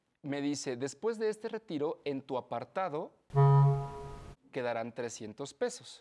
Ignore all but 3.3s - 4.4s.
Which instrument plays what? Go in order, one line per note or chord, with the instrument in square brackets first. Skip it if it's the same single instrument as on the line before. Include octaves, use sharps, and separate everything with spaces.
[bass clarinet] C#3